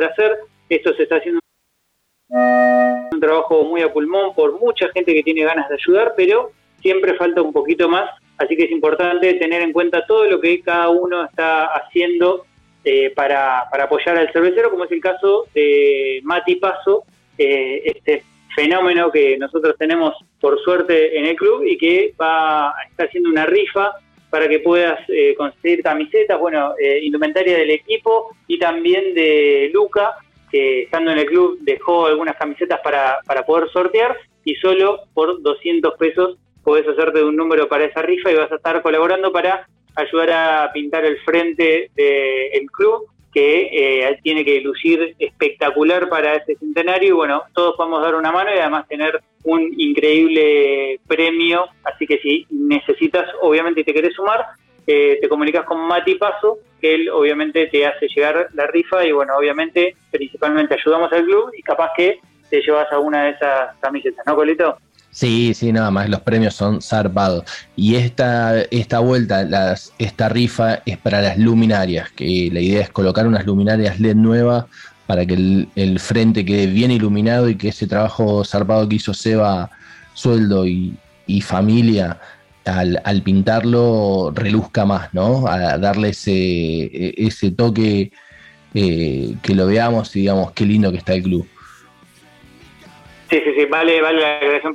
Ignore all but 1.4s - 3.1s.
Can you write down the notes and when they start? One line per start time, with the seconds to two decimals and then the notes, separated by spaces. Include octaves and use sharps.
2.32 B3 D#5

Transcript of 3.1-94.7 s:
un trabajo muy a pulmón por mucha gente que tiene ganas de ayudar, pero siempre falta un poquito más, así que es importante tener en cuenta todo lo que cada uno está haciendo eh, para, apoyar al cervecero, como es el caso de Mati Paso, eh, este fenómeno que nosotros tenemos por suerte en el club y que va está haciendo una rifa para que puedas eh, conseguir camisetas, bueno, indumentaria del equipo y también de Luca, que estando en el club dejó algunas camisetas para, para poder sortear y solo por 200 pesos podés hacerte un número para esa rifa y vas a estar colaborando para ayudar a pintar el frente del club que eh, tiene que lucir espectacular para ese centenario y bueno, todos podemos dar una mano y además tener un increíble premio, así que si necesitas, obviamente te querés sumar, eh, te comunicas con Mati Paso, que él obviamente te hace llegar la rifa y bueno, obviamente principalmente ayudamos al club y capaz que te llevas alguna de esas camisetas, ¿no, Colito? Sí, sí, nada más, los premios son zarpados. Y esta, esta vuelta, las, esta rifa es para las luminarias, que la idea es colocar unas luminarias LED nuevas para que el, frente quede bien iluminado y que ese trabajo zarpado que hizo Seba, sueldo y, familia, al, pintarlo reluzca más, ¿no? A darle ese, ese toque eh, que lo veamos y digamos qué lindo que está el club. Sí, sí, sí, vale, vale la agregación,